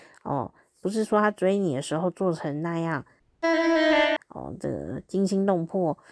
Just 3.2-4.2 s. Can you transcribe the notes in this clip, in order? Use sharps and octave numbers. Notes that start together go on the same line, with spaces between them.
E4
D#4
E4
D#4
D4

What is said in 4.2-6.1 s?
哦，这个惊心动魄